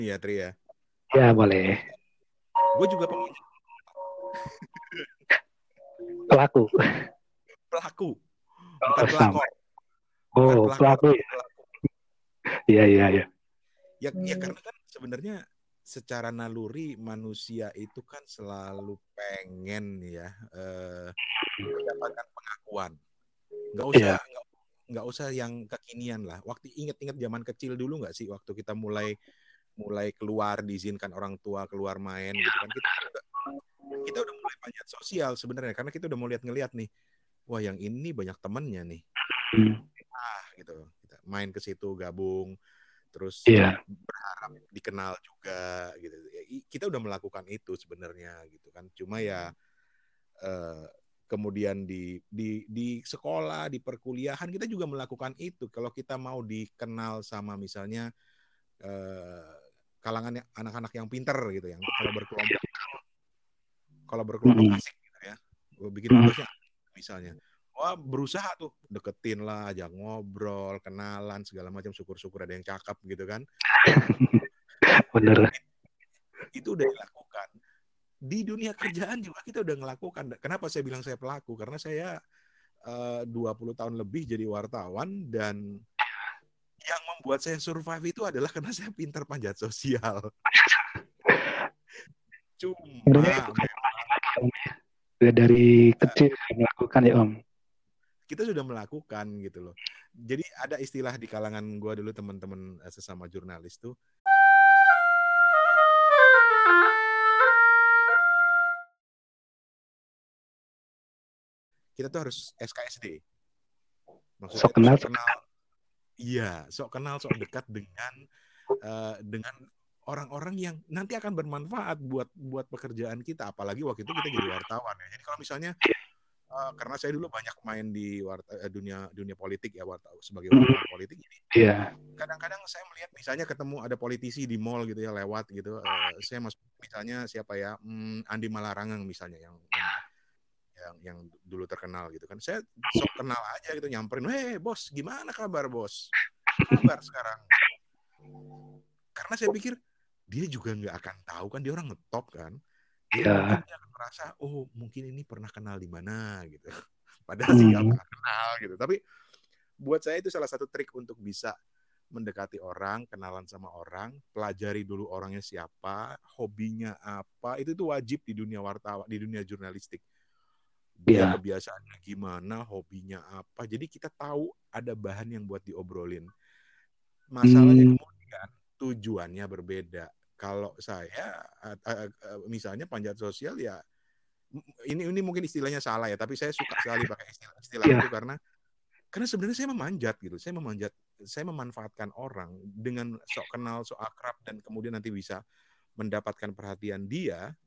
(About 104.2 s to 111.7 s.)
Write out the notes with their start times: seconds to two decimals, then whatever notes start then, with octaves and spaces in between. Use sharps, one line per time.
104.27 G5
104.84 G5
104.90 F5
105.54 D#5
105.66 F5
105.77 D#5
106.10 D5
106.18 C5
106.34 A#4
106.50 A4
106.66 F4
106.82 A4
107.41 C5
107.46 A#4
108.09 F5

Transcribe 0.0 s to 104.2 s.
nih ya Tri ya. Ya boleh. Gue juga pengen. Pelaku. Pelaku. Bukan oh, pelakor. Oh, Bukan pelaku ya. Iya, iya, iya. Ya, ya karena kan sebenarnya secara naluri manusia itu kan selalu pengen ya eh, mendapatkan pengakuan. Nggak usah yeah. Nggak, usah yang kekinian lah. Waktu inget-inget zaman kecil dulu nggak sih waktu kita mulai mulai keluar diizinkan orang tua keluar main gitu kan kita udah, kita udah mulai banyak sosial sebenarnya karena kita udah mau lihat ngelihat nih wah yang ini banyak temennya nih hmm. ah gitu kita main ke situ gabung terus yeah. berharap dikenal juga gitu ya, kita udah melakukan itu sebenarnya gitu kan cuma ya uh, kemudian di di di sekolah di perkuliahan kita juga melakukan itu kalau kita mau dikenal sama misalnya uh, kalangan anak-anak yang pinter gitu yang kalau berkelompok kalau berkelompok Mm-mm. asik gitu ya. Bikin tugasnya misalnya. Wah berusaha tuh deketin lah, ajak ngobrol, kenalan segala macam. Syukur-syukur ada yang cakep gitu kan. Bener. Itu udah dilakukan. Di dunia kerjaan juga kita udah ngelakukan. Kenapa saya bilang saya pelaku? Karena saya eh, 20 tahun lebih jadi wartawan dan yang membuat saya survive itu adalah karena saya pintar panjat sosial. Cuma itu Om ya. Udah dari kecil melakukan ya Om. kita sudah melakukan gitu loh. Jadi ada istilah di kalangan gua dulu teman-teman eh, sesama jurnalis tuh,